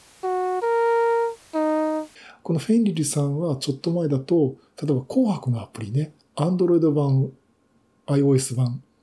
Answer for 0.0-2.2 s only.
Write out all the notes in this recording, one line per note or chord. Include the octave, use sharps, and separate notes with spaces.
F#4
A#4
D#4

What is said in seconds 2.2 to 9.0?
このフェンリルさんはちょっと前だと、例えば紅白のアプリね、Android 版、iOS 版、